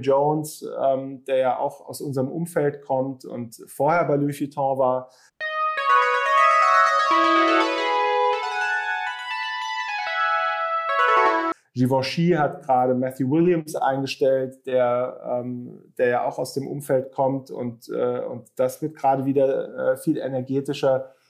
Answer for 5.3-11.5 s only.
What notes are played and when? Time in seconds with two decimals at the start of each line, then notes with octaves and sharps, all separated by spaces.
5.41 D#5
5.77 C#5
5.89 B4
6.02 B4
6.14 C#5
6.26 D#5
6.37 E5
6.51 E5
6.62 F#5
6.74 D#5
6.86 D#5
6.99 C#5
7.11 E4
7.24 E4
7.36 F#4
7.48 A4
7.60 B4
7.78 G#4
8.33 A4
8.43 F#5
8.51 G#5
8.61 A5
9.07 B5
9.19 B5
9.30 A5
9.43 B5
9.62 B5
9.80 A5
9.88 G#5
9.98 F#5
10.07 E5
10.89 C#5
10.99 B4
11.08 A4
11.17 F#4
11.25 E4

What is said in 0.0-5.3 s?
Jones, ähm, der ja auch aus unserem Umfeld kommt und vorher bei Louis Vuitton war.